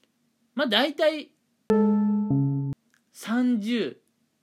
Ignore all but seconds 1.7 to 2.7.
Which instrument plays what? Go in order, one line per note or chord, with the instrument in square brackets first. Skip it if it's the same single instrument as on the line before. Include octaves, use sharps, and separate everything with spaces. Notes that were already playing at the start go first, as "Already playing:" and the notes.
Already playing: [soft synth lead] G#3 [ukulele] A4
[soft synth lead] C#3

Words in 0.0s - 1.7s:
まあ大体